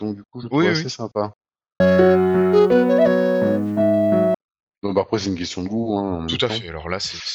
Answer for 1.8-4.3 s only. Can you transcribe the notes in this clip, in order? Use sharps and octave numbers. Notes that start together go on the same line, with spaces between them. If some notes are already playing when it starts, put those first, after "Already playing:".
Already playing: F#2 C#5
F#4
F#3
G#4
B3 B4
C#5
E5
F#3 C#5
G#2
G#2 E5
F#3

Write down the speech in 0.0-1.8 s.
Donc du coup, je trouve Oui, assez oui. sympa.